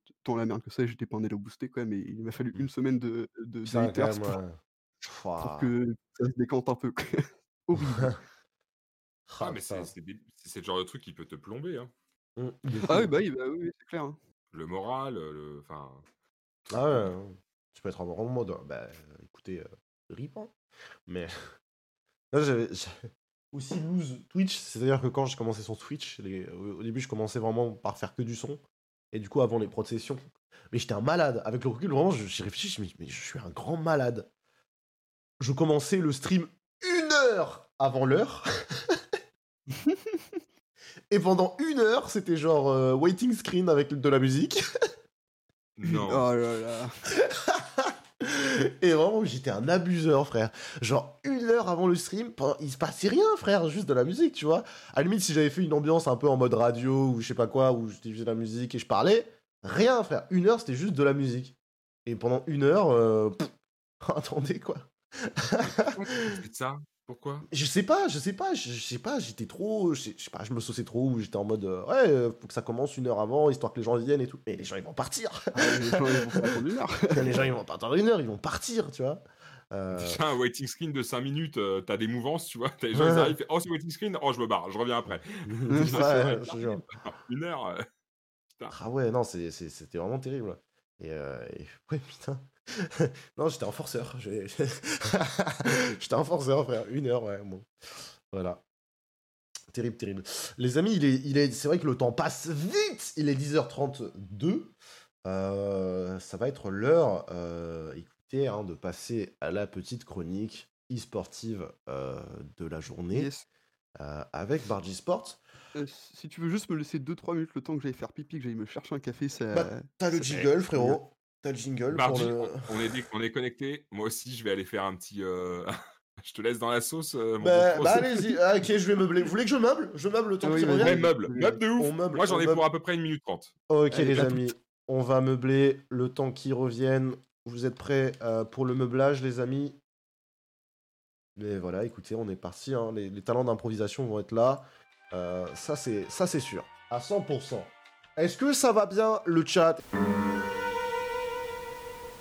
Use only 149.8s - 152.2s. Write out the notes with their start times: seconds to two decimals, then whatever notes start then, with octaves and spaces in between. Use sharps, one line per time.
149.93 G2 G#3 A#4 B4 A6
150.35 F#6